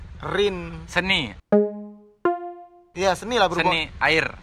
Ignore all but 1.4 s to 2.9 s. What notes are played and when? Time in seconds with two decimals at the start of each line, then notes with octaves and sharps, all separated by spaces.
1.52 G#3
2.25 F4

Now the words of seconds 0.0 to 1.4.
Rin. Seni.